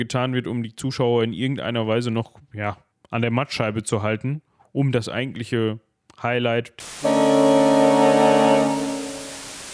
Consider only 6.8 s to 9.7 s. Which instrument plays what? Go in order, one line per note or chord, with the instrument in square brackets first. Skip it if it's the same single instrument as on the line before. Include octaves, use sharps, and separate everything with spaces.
[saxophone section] D3 A3 C#4 A#4 D5 D#5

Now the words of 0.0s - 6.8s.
getan wird, um die Zuschauer in irgendeiner Weise noch ja, an der Mattscheibe zu halten, um das eigentliche Highlight